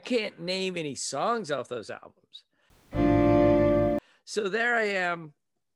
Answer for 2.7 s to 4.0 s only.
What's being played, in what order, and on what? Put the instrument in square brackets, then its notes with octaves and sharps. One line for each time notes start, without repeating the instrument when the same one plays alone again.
[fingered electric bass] G#1 A2 [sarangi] F3 [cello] D4 [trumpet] D5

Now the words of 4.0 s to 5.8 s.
So there I am